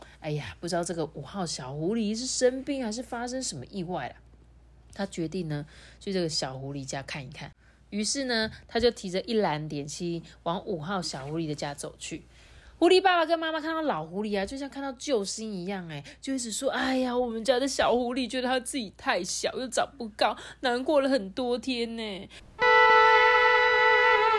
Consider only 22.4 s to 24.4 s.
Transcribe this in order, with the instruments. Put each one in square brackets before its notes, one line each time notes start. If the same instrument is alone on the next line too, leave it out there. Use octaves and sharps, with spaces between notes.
[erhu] A4 [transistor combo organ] B4
[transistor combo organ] B4
[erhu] A4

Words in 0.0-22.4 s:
哎呀，不知道这个五号小狐狸是生病还是发生什么意外了。他决定呢，去这个小狐狸家看一看。于是呢，他就提着一篮点心往五号小狐狸的家走去。狐狸爸爸跟妈妈看到老狐狸啊，就像看到救星一样，哎，就一直说：“哎呀，我们家的小狐狸觉得它自己太小，又长不高，难过了很多天呢。